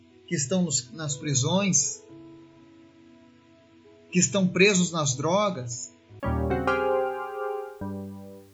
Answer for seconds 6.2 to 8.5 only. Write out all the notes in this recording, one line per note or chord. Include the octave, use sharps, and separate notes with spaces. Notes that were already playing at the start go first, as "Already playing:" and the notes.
D#2 A#2 G3 C#4
C#3 C4 F#4
G4 G#4 C5 G5 D6 F6
G2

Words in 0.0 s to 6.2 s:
que estão nos, nas prisões, que estão presos nas drogas,